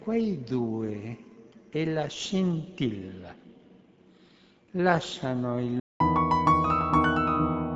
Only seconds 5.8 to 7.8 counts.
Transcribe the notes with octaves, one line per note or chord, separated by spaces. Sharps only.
E2 D#3 B5
C#6
B5
E2 D#3 C#6
D#6
E6
E6
E2 D#3 C#6
F#6
E6
D#6
E2 D#3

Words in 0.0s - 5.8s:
quei due è la scintilla. Lasciano il